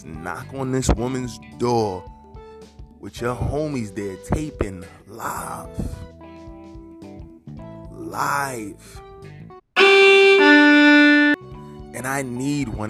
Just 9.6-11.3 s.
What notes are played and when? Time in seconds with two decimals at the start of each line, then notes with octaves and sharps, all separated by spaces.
9.77 G4
10.42 D4